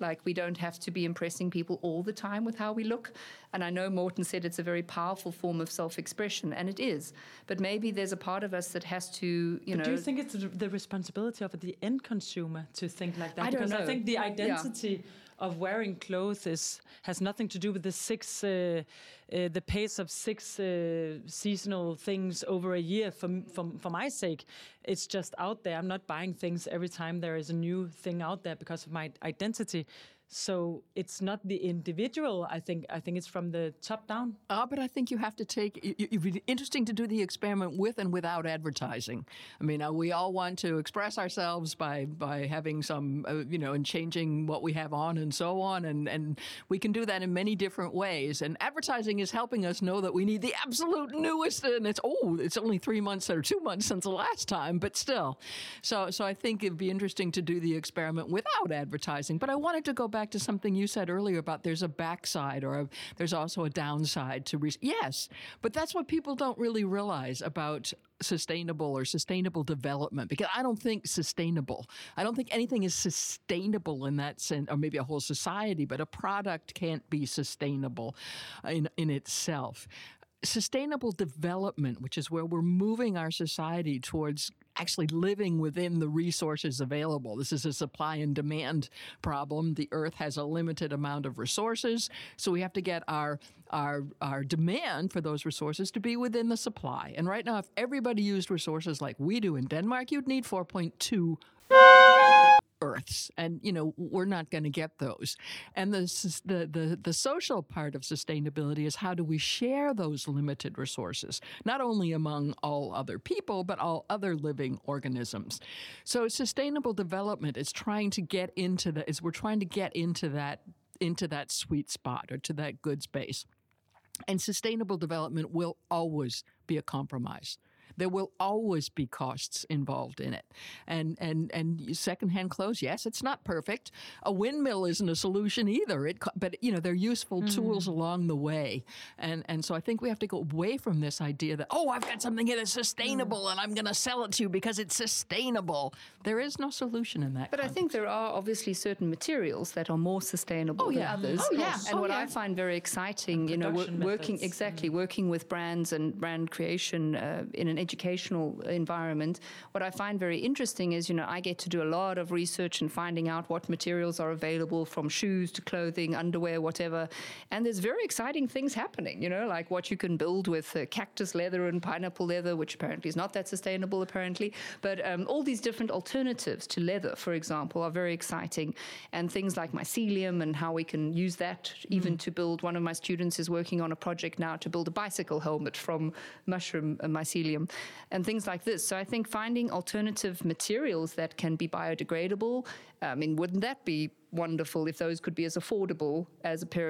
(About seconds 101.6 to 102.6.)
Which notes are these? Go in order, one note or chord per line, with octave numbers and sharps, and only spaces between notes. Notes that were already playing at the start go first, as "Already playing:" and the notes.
C5 F#5
G#5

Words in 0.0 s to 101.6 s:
Like we don't have to be impressing people all the time with how we look. And I know Morten said it's a very powerful form of self-expression, and it is. But maybe there's a part of us that has to, you but know. Do you think it's the responsibility of the end consumer to think like that? I don't because know. I think the Yeah. identity of wearing clothes is, has nothing to do with the six, uh, uh, the pace of six uh, seasonal things over a year. For, for for my sake, it's just out there. I'm not buying things every time there is a new thing out there because of my identity. So it's not the individual. I think I think it's from the top down. Uh, but I think you have to take. It, it'd be interesting to do the experiment with and without advertising. I mean, uh, we all want to express ourselves by by having some, uh, you know, and changing what we have on and so on, and and we can do that in many different ways. And advertising is helping us know that we need the absolute newest, and it's oh, it's only three months or two months since the last time, but still. So so I think it'd be interesting to do the experiment without advertising. But I wanted to go back to something you said earlier about there's a backside or a, there's also a downside to re- yes, but that's what people don't really realize about sustainable or sustainable development because I don't think sustainable. I don't think anything is sustainable in that sense, or maybe a whole society, but a product can't be sustainable in in itself. Sustainable development, which is where we're moving our society towards actually living within the resources available. This is a supply and demand problem. The earth has a limited amount of resources, so we have to get our our our demand for those resources to be within the supply. And right now if everybody used resources like we do in Denmark, you'd need 4.2